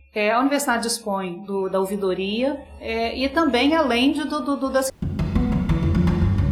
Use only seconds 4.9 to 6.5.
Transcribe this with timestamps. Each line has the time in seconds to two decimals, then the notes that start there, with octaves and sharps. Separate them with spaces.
5.02 F2
5.19 E3
5.35 B3
5.52 F#2
5.69 E3
5.83 F2
5.95 F3
6.07 F2
6.22 G2
6.38 C#2